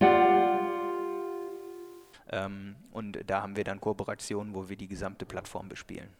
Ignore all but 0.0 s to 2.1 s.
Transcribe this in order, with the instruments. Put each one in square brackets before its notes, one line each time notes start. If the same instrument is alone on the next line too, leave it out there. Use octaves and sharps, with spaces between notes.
[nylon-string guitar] F4 G4 D5 F#5